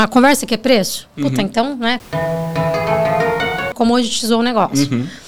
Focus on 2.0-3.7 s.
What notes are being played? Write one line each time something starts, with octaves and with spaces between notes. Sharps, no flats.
E3
E3
G#4
A3
F3
A#4
F#5
C#5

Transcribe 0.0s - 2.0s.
A conversa que é preço? Uhum. Puta, então, né?